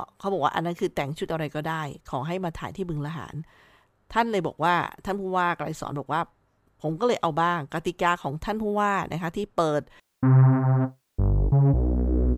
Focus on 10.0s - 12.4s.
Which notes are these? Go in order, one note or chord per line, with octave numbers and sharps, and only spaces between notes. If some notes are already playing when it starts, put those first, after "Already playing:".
C3
G1
C#3
B1